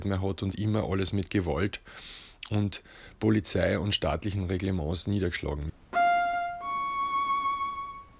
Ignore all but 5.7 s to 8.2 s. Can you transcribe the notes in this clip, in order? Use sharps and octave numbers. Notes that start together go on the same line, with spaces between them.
F5
C#6